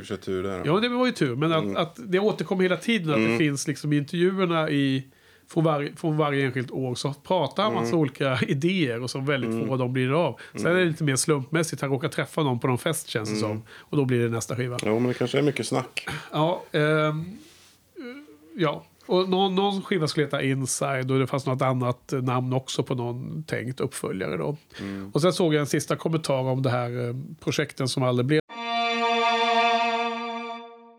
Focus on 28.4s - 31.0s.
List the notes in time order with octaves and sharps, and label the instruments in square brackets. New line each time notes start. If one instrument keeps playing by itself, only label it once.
[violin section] A#3 D6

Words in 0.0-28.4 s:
sig tur där. Ja, det var ju tur. Men att, Mm. att det återkommer hela tiden att det finns liksom i intervjuerna i, från, varje, från varje enskilt år så pratar han Mm. massa olika idéer och så väldigt få av dem blir av. Sen är det lite mer slumpmässigt. Han råkar träffa någon på någon fest känns det Mm. som. Och då blir det nästa skiva. Jo, men det kanske är mycket snack. Ja, ehm, ja. Och någon, någon skiva skulle heta Inside och det fanns något annat eh, namn också på någon tänkt uppföljare då. Och sen såg jag en sista kommentar om det här eh, projekten som aldrig blev